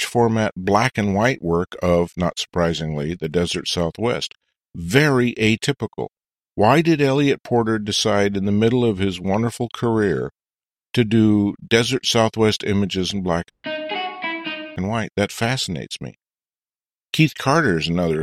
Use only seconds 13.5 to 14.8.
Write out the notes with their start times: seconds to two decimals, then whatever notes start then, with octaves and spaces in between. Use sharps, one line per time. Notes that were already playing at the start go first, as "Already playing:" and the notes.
13.67 D#4
13.91 G#4
13.96 F#4
14.24 E4
14.47 D#4